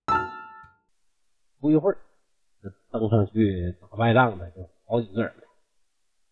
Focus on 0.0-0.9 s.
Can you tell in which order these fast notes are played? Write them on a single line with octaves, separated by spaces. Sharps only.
E6 A5 F6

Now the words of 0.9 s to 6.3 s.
不一会儿，登上去打败仗的就好几个人了。